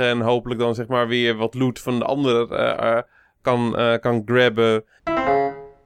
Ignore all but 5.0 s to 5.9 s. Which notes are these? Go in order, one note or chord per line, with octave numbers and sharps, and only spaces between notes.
E4
C4
C#3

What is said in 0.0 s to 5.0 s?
En hopelijk dan zeg maar weer wat loot van de ander kan, kan grabben.